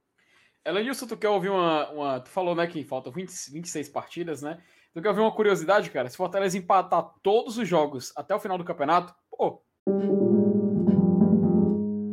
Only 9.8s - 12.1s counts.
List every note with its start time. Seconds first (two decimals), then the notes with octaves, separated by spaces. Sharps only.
9.87 G3
9.98 G#3
10.10 G3
10.20 A#2
10.31 G#2
10.76 F2
10.87 G2
10.97 F2
11.21 G2
11.32 G2
11.43 F2
11.54 G#2